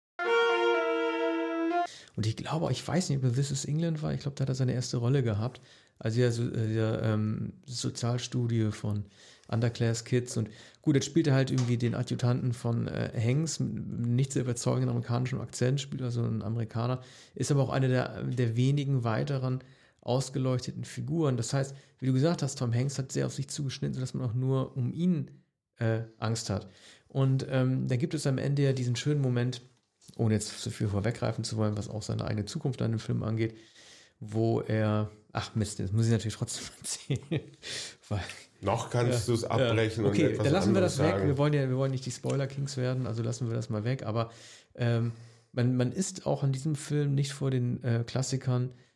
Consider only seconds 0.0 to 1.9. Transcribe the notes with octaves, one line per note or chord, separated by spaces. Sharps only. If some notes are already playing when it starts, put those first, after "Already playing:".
F4
F#4 A#4
F4
E4 A#4
F4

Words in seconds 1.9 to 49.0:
Und ich glaube, ich weiß nicht, ob er This is England war. Ich glaube, da hat er seine erste Rolle gehabt. Also ja, so, äh, ja ähm, Sozialstudie von Underclass Kids. Und gut, jetzt spielt er halt irgendwie den Adjutanten von äh, Hanks mit nicht sehr überzeugenden amerikanischen Akzent, spielt also ein Amerikaner, ist aber auch einer der, der wenigen weiteren ausgeleuchteten Figuren. Das heißt, wie du gesagt hast, Tom Hanks hat sehr auf sich zugeschnitten, sodass man auch nur um ihn äh, Angst hat. Und ähm, da gibt es am Ende ja diesen schönen Moment, ohne jetzt zu viel vorweggreifen zu wollen, was auch seine eigene Zukunft an dem Film angeht, wo er, ach Mist, das muss ich natürlich trotzdem erzählen, weil noch kannst ja, du es abbrechen. Ja. Okay, dann lassen wir das weg. Wir wollen ja, wir wollen nicht die Spoiler Kings werden, also lassen wir das mal weg. Aber ähm, man, man ist auch an diesem Film nicht vor den äh, Klassikern